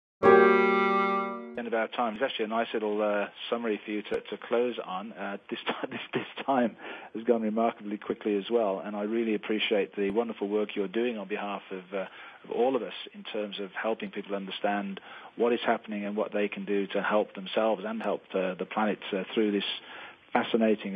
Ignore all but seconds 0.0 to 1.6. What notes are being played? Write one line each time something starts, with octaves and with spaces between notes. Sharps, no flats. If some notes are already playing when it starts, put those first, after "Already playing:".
G3 A#3 F#4 G4 C#5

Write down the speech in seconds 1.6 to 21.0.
end of our time. It's actually a nice little uh, summary for you to, to close on. Uh, this, time, this, this time has gone remarkably quickly as well, and I really appreciate the wonderful work you're doing on behalf of, uh, of all of us in terms of helping people understand what is happening and what they can do to help themselves and help the, the planet uh, through this fascinating